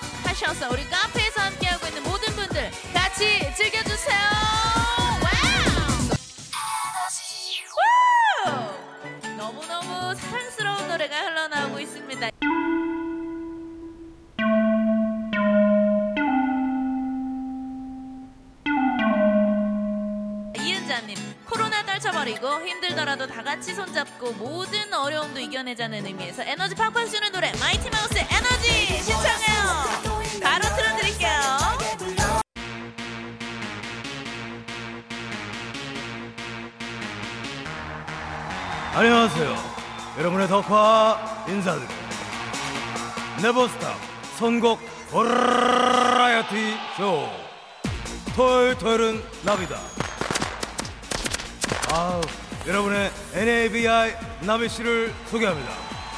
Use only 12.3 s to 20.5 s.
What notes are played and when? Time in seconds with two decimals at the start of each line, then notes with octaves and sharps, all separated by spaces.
12.42 D4
12.50 E4
14.39 A3
15.33 G#3
16.17 D4
16.28 C4
18.66 D4
18.77 C4
18.88 B3
18.99 A3
19.10 G#3